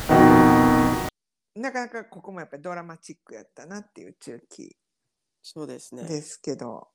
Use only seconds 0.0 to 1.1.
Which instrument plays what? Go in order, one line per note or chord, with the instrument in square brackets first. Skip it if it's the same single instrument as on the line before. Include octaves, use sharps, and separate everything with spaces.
[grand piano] F2 B2 D#3